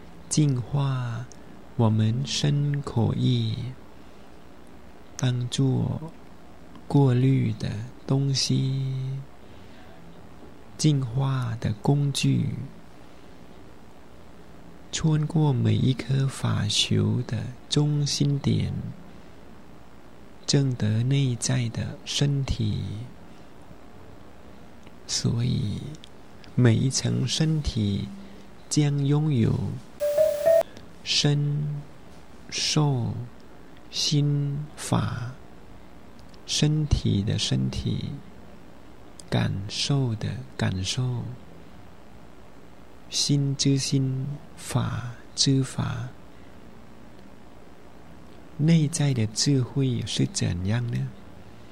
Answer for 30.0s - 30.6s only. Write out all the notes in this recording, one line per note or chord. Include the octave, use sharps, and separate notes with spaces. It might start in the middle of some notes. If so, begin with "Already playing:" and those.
Already playing: D5
D#5
E5